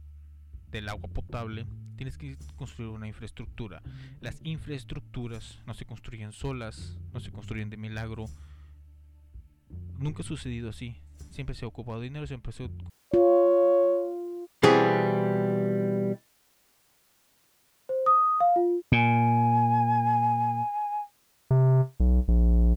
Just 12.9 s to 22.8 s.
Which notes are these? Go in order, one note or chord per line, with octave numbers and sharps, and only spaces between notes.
F4 C#5
B2 E3 G3 C4 G#4
C5
D#6
F5
F4
A#2 G#5
C3
B1
A#1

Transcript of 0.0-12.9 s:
del agua potable, tienes que construir una infraestructura. Las infraestructuras no se construyen solas, no se construyen de milagro. Nunca ha sucedido así. Siempre se ha ocupado dinero, siempre se ha